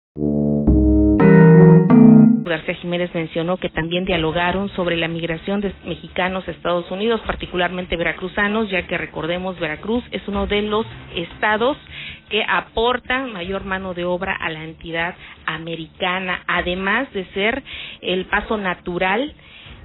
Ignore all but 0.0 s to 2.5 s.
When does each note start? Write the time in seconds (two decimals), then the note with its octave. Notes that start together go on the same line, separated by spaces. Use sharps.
0.18 D2
0.67 C2 G#2
1.20 E3 G3 C#4 A#4
1.54 F#3
1.90 D#3 A3 B3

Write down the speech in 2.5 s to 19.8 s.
García Jiménez mencionó que también dialogaron sobre la migración de mexicanos a Estados Unidos, particularmente veracruzanos, ya que recordemos, Veracruz es uno de los estados que aportan mayor mano de obra a la entidad americana, además de ser el paso natural